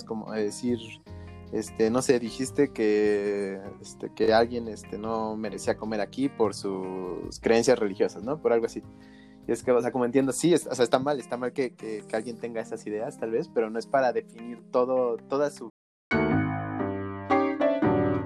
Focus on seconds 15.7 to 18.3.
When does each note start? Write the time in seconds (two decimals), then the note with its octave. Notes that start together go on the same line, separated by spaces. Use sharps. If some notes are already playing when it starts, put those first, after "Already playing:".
16.11 D#2 A3 A#3 F#4 F#6 C#7
16.31 G#1
16.79 G2
17.30 C#4 D#4 G4 C#6 D6 C7
17.60 C#4 D4 C5 D5 E5
17.82 D#1 G2 F#3 D4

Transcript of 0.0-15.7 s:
como decir, este, no sé, dijiste que, este, que alguien este, no merecía comer aquí por sus creencias religiosas, ¿no? Por algo así. Y es que, o sea, como entiendo, sí, o sea, está mal, está mal que, que, alguien tenga esas ideas, tal vez, pero no es para definir todo, toda su